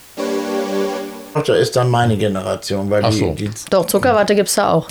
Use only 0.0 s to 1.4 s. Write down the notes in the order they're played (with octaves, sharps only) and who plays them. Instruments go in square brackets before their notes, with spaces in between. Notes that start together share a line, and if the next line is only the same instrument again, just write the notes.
[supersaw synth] G3 A#3 D4 G4 B4 C#5